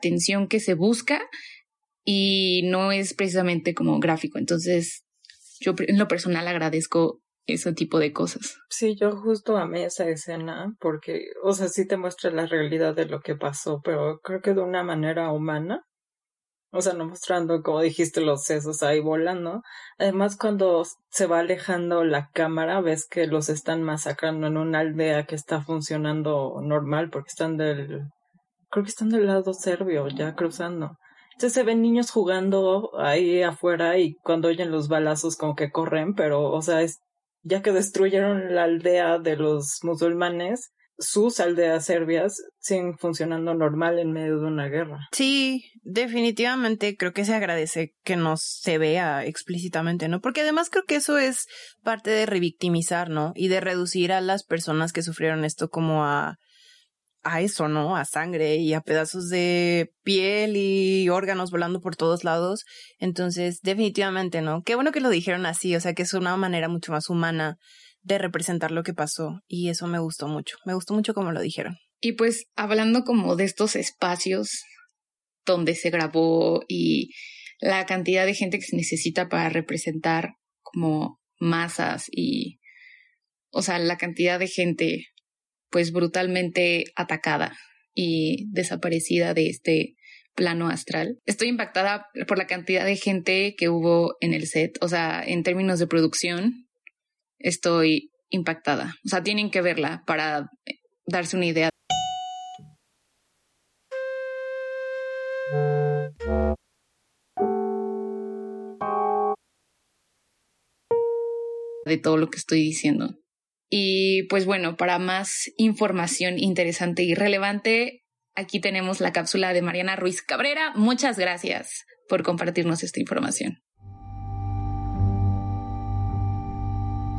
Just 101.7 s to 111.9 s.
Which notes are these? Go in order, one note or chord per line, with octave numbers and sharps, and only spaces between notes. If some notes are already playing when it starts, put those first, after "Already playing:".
F#5
C5
D3
D2 A#4
A3 G4 F#5
G#3 F#4 G5
A#4